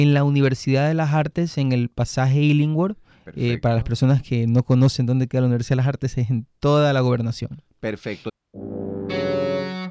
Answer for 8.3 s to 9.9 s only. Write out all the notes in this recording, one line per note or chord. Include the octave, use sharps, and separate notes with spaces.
A1 G2
C#3 F#3 C#5